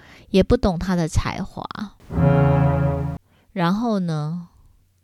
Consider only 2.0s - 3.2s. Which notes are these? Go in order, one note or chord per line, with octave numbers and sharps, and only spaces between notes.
E2 C#3